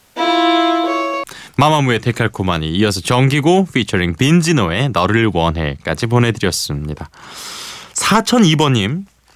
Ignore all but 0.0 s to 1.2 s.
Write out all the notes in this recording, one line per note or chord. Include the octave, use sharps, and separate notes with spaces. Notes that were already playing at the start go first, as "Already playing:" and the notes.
E4 F4
C#5